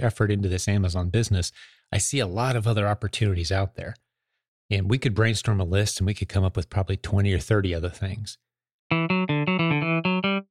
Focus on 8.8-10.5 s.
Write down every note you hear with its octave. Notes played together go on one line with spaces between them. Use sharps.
E3
F#3
D3
F#3
E3
D3
E3
F#3
G3